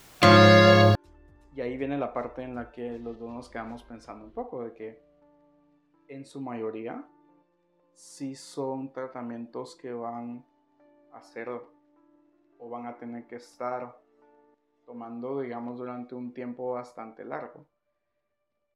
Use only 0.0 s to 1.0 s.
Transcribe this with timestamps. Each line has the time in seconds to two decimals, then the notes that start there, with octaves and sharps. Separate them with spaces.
0.23 G#2 F3 C#5 F5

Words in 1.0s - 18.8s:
Y ahí viene la parte en la que los dos nos quedamos pensando un poco de que en su mayoría sí son tratamientos que van a ser o van a tener que estar tomando, digamos, durante un tiempo bastante largo.